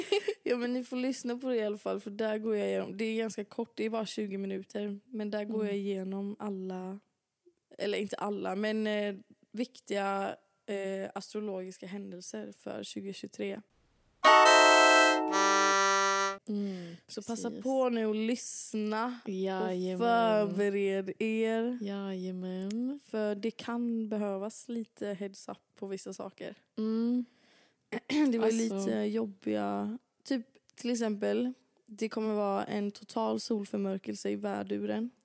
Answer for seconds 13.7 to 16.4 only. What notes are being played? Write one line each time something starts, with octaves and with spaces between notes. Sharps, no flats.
D#4 F#4 A4 F#5 C#6
C5 E5
G3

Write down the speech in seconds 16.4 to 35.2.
Mm, Så passa precis. på nu och lyssna och Jajamän. förbered er. Jajamän. För det kan behövas lite heads up på vissa saker. Mm. Det var Alltså- lite jobbiga... Typ till exempel, det kommer vara en total solförmörkelse i värduren.